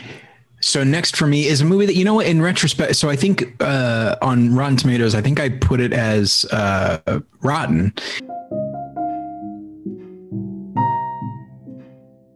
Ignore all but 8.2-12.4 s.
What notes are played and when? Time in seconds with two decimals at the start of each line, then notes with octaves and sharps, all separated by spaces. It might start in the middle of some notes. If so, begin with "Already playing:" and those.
Already playing: C4
8.29 F5
8.51 C#2 D#5
8.74 F5
8.96 D#4 F5
9.41 G#2
9.85 F#3
10.31 C2
10.75 C3 A#5
11.22 C3
11.66 C4